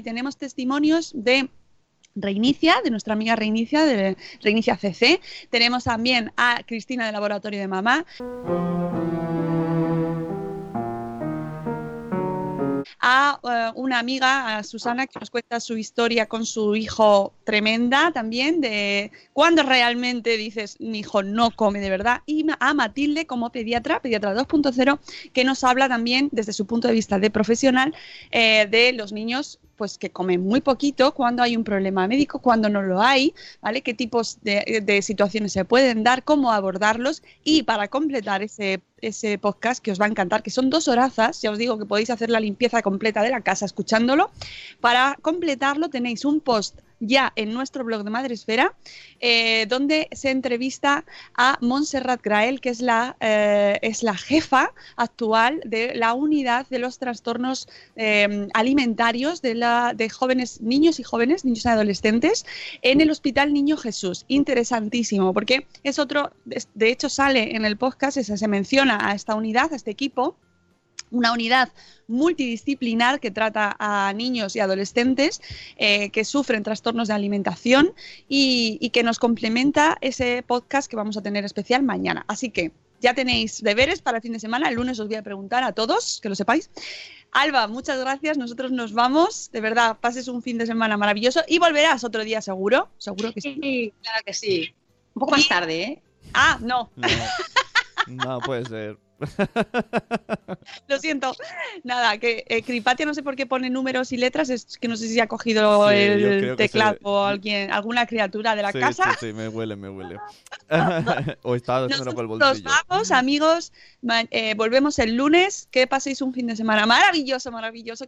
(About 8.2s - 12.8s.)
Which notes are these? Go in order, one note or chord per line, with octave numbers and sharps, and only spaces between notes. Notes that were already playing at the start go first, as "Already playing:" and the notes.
Already playing: B3
F3 G3
A#2 E3
D4
B3
G3
A#2
D#3 D#4
A#3
D3 F#3
C#3